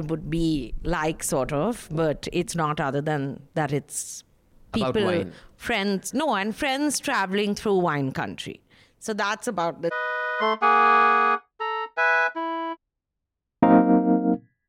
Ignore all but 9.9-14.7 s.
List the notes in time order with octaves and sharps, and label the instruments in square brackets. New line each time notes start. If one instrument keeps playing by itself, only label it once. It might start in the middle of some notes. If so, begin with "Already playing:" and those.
[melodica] B4 D#5
A3 C6
A#3 G#4 F#5 G#5
A4 A#5
B4 E5 G#5
E4
[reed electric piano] F#3 A#3 C4 D#4 A#4 F5